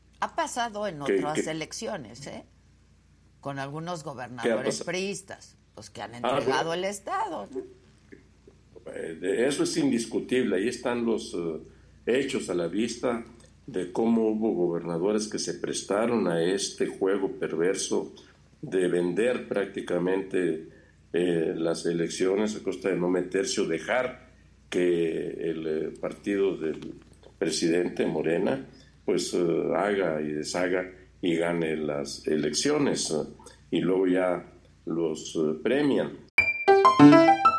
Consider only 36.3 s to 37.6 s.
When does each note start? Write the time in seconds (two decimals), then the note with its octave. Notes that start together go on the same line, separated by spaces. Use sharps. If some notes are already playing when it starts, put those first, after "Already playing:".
36.38 D7
36.68 G4
36.85 C6
36.99 D3
37.12 E4
37.28 G5
37.45 E6